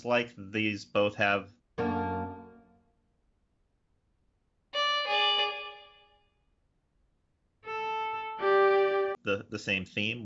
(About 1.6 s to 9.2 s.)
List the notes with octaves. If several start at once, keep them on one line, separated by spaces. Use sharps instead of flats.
F#2 A#3 D4
D5
G#4 D5
A4
G4 D5